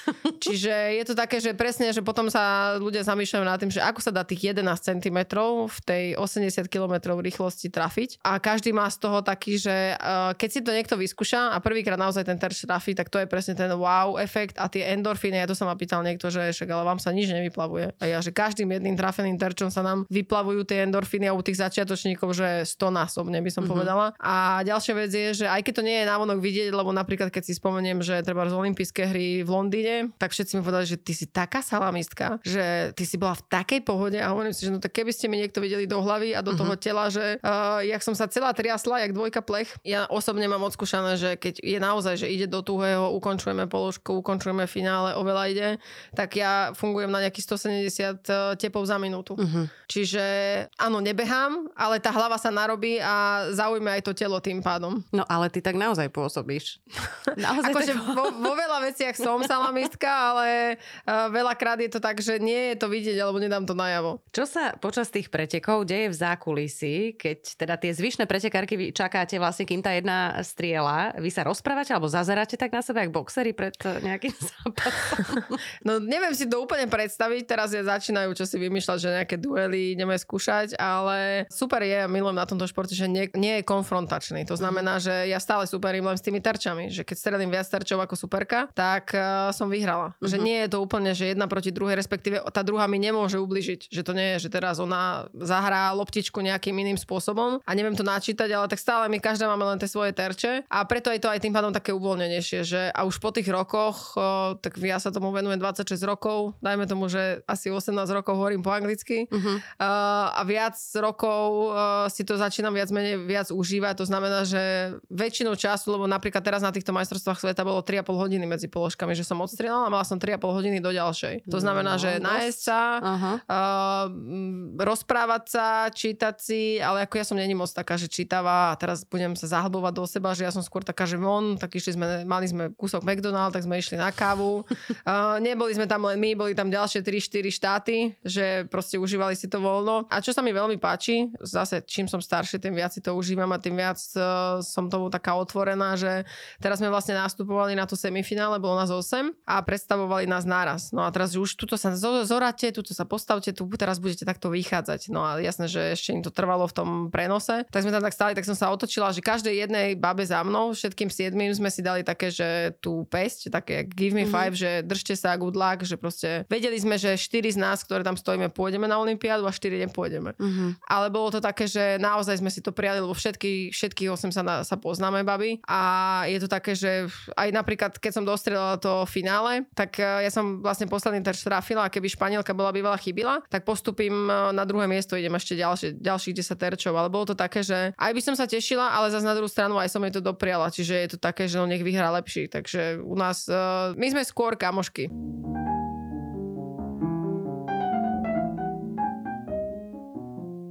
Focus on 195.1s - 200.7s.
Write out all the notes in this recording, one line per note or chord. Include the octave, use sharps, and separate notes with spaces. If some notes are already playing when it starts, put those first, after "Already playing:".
Already playing: D#2
D3
D#2
G5
G3 G#5
D#2
D3
G3
C#3
C#2
E3
G3
C#3
G3 G5
F#5
A2 F5
F#5
A#1
E5
E3 F5
G3 F#5
A2
G#5
C#4 G5
B2 G5
C2 D#5
G#3
C#4
B2
F3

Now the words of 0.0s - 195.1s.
Čiže je to také, že presne, že potom sa ľudia zamýšľajú nad tým, že ako sa dá tých 11 cm v tej 80 km rýchlosti trafiť. A každý má z toho taký, že uh, keď si to niekto vyskúša a prvýkrát naozaj ten terč trafí, tak to je presne ten wow efekt a tie endorfíny. Ja to sa ma pýtal niekto, že však ale vám sa nič nevyplavuje. A ja, že každým jedným trafeným terčom sa nám vyplavujú tie endorfíny a u tých začiatočníkov, že 100 násobne by som mm-hmm. povedala. A ďalšia vec je, že aj keď to nie je návonok vidieť, lebo napríklad keď si spomeniem, že treba z olympijské hry v Londýne, tak všetci mi povedali, že ty si taká salamistka, že ty si bola v takej pohode a hovorím si, že no tak keby ste mi niekto videli do hlavy a do mm-hmm. toho tela, že uh, jak som sa celá triasla, jak dvojka plech. Ja osobne mám odskúšané, že keď je naozaj, že ide do tuhého, ukončujeme položku, ukončujeme finále, oveľa ide, tak ja fungujem na nejakých 170 e, tepov za minútu. Uh-huh. Čiže áno, nebehám, ale tá hlava sa narobí a zaujme aj to telo tým pádom. No ale ty tak naozaj pôsobíš. naozaj akože tak... vo, vo veľa veciach som salamistka, ale uh, veľakrát je to tak, že nie je to vidieť, alebo nedám to najavo. Čo sa počas tých pretekov deje v zákulisí, keď teda tie zvyšné pretekárky vy čakáte vlastne, kým tá jedna striela, vy sa rozprávate alebo zazeráte tak na sebe, ako boxery pred nejakým zápasom? no neviem si to úplne predstaviť, teraz je začínajú čo si vymýšľať, že nejaké duely ideme skúšať, ale super je, milujem na tomto športe, že nie, nie je konfrontačný. To znamená, že ja stále superím len s tými terčami, že keď strelím viac terčov ako superka, tak uh, som vyhrala. Uh-huh. Že mhm. nie je to úplne, že jedna proti druhej, respektíve tá druhá mi nemôže ubližiť. Že to nie je, že teraz ona zahrá loptičku nejakým iným spôsobom a neviem to načítať, ale tak stále my každá máme len tie svoje terče a preto je to aj tým pádom také uvoľnenejšie, že a už po tých rokoch, o, tak ja sa tomu venujem 26 rokov, dajme tomu, že asi 18 rokov hovorím po anglicky uh-huh. uh, a viac rokov uh, si to začínam viac menej viac užívať. To znamená, že väčšinou času, lebo napríklad teraz na týchto majstrovstvách sveta bolo 3,5 hodiny medzi položkami, že som odstrelala a mala som 3,5 hodiny do ďalšej. To znamená, no, že nájsť sa, uh, rozprávať sa, čítať si, ale ako ja som není moc taká, že čítava a teraz budem sa zahlbovať do seba, že ja som skôr taká, že von, tak išli sme, mali sme kúsok McDonald, tak sme išli na kávu. Uh, neboli sme tam len my, boli tam ďalšie 3-4 štáty, že proste užívali si to voľno. A čo sa mi veľmi páči, zase čím som starší, tým viac si to užívam a tým viac uh, som tomu taká otvorená, že teraz sme vlastne nastupovali na to semifinále, bolo nás 8 a predstavovali nás naraz. No a teraz už tuto sa zorate, tuto sa postavte, tu teraz budete takto vychádzať. No a jasné, že ešte im to trvalo v tom prenose. Tak sme tam tak stali, tak som sa otočila, že každej jednej babe za mnou, všetkým siedmým sme si dali také, že tú pesť, také give me mm-hmm. five, že držte sa, good luck, že proste vedeli sme, že štyri z nás, ktoré tam stojíme, pôjdeme na Olympiádu a štyri nepôjdeme. Mm-hmm. Ale bolo to také, že naozaj sme si to prijali, lebo všetky, všetkých 8 sa, na, sa poznáme, baby. A je to také, že aj napríklad, keď som dostrelila to finále, tak e, ja som vlastne posledný terč trafila a keby Španielka bola bývala chybila, tak postupím e, na druhé miesto, idem ešte ďalšie, ďalších 10 terčov. Ale bolo to také, že aj by som sa tešila, ale zase na druhú stranu aj som jej to dopriala. Čiže je to také, že no nech vyhrá lepší. Takže u nás, uh, my sme skôr kamošky.